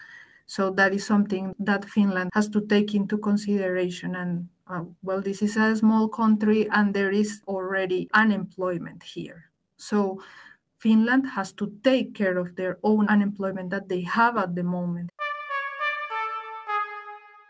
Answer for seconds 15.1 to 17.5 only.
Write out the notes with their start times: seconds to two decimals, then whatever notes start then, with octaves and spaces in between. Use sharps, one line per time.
15.20 D5
15.50 C#5
15.80 D5
16.10 A4
16.68 G#4